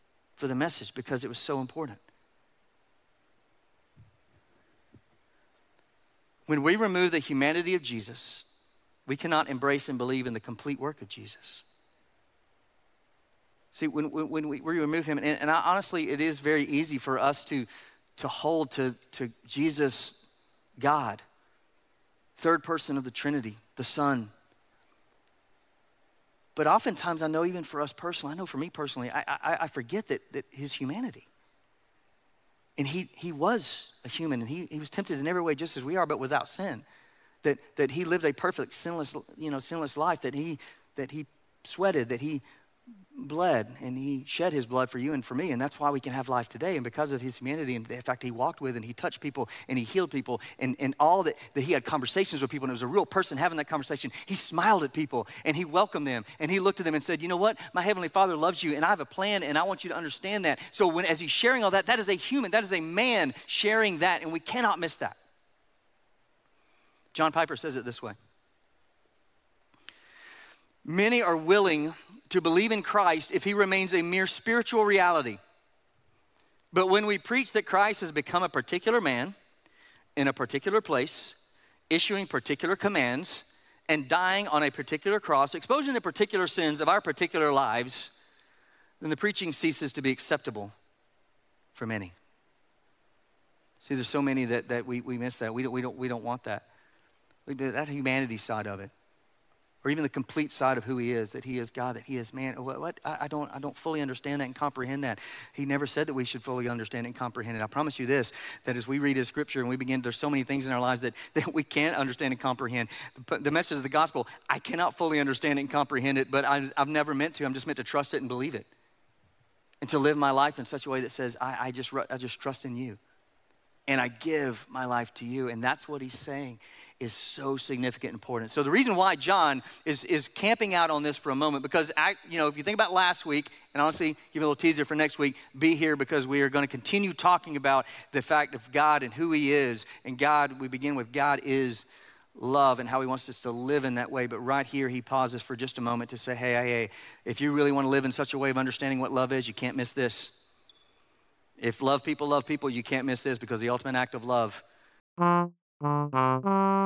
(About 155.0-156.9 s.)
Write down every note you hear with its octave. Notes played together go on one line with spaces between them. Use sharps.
F3
D3
C3
G3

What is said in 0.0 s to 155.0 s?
for the message because it was so important. When we remove the humanity of Jesus, we cannot embrace and believe in the complete work of Jesus. See, when, when we, we remove him, and, and I, honestly, it is very easy for us to, to hold to, to Jesus, God third person of the Trinity, the Son. But oftentimes, I know even for us personally, I know for me personally, I, I, I forget that, that his humanity. And he, he was a human, and he, he was tempted in every way just as we are, but without sin. That, that he lived a perfect, sinless, you know, sinless life, that he, that he sweated, that he bled and he shed his blood for you and for me and that's why we can have life today. And because of his humanity and the fact he walked with and he touched people and he healed people and, and all that, that he had conversations with people and it was a real person having that conversation he smiled at people and he welcomed them and he looked at them and said you know what? My heavenly father loves you and i have a plan and i want you to understand that. So when as he's sharing all that that is a human that is a man sharing that and we cannot miss that. John piper says it this way Many are willing to believe in Christ if he remains a mere spiritual reality. But when we preach that Christ has become a particular man in a particular place, issuing particular commands, and dying on a particular cross, exposing the particular sins of our particular lives, then the preaching ceases to be acceptable for many. See, there's so many that, that we, we miss that. We don't, we, don't, we don't want that. That's the humanity side of it. Or even the complete side of who he is that he is god that he is man. What, what? I, I, don't i don't fully understand that and comprehend that. He never said that we should fully understand and comprehend it. I promise you this that as we read his scripture and we begin there's so many things in our lives that, that we can't understand and comprehend. The, the message of the gospel i cannot fully understand it and comprehend it but I, i've never meant to. I'm just meant to trust it and believe it. And to live my life in such a way that says i, I just, I just trust in you and I give my life to you. And that's what he's saying is so significant and important. So the reason why John is, is camping out on this for a moment, because I, you know, if you think about last week, and honestly, give you a little teaser for next week, be here because we are going to continue talking about the fact of God and who he is. And God, we begin with God is love and how he wants us to live in that way. But right here, he pauses for just a moment to say, hey, hey, hey, if you really want to live in such a way of understanding what love is, you can't miss this. If love people love people, you can't miss this because the ultimate act of love